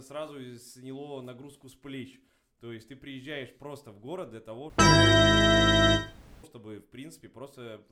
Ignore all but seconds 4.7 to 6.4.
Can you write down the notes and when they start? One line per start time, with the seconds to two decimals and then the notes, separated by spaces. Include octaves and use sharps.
4.78 G#1 E4 G6 A#6